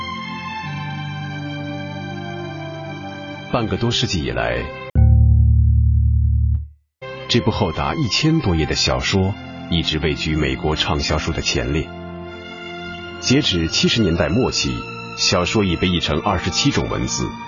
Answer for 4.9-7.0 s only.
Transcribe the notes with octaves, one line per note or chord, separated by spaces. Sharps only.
D2 A2